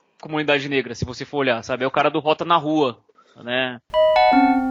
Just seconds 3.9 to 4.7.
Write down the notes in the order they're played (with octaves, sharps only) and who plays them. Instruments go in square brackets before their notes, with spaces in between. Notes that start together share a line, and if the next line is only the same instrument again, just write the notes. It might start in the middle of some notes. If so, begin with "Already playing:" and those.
[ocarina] D#5 [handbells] B5
[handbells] F#5 A5
[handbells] C4 [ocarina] C#4